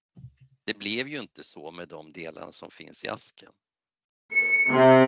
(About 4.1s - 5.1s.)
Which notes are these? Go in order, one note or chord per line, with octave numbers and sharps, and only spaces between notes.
C#7
C3